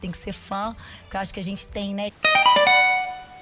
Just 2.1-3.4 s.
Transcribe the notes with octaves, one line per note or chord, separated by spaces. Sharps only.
D#5
G5
B5
D5
F#5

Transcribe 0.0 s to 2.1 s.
tem que ser fã. Porque eu acho que a gente tem, né,